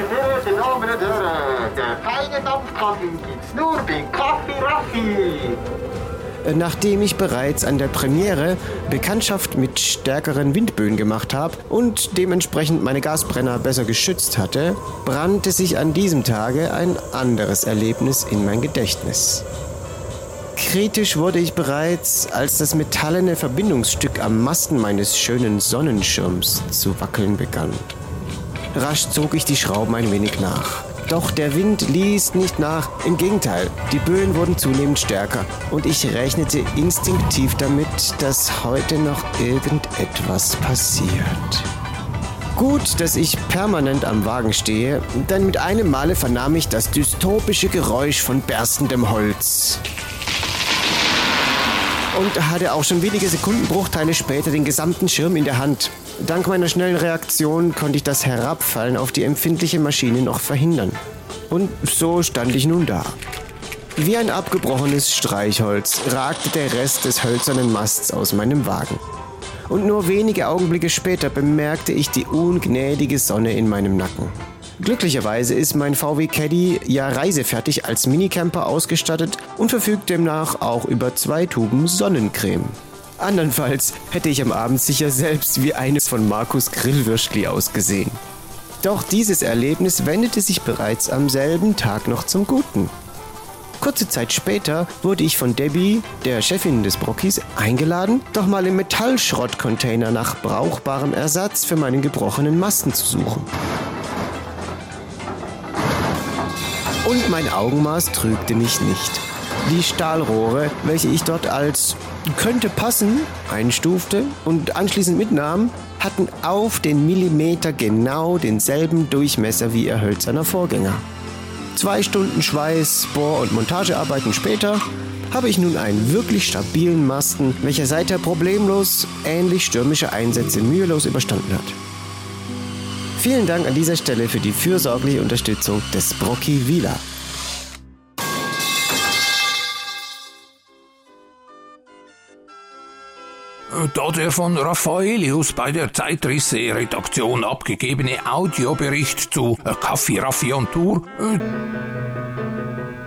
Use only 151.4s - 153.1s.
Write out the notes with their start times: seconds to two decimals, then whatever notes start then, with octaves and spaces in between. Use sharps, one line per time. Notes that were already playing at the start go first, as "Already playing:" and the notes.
Already playing: B2 A3
151.53 B2
151.73 B2
151.95 B2
152.16 B2
152.37 B2 A3
152.58 B2
152.78 B2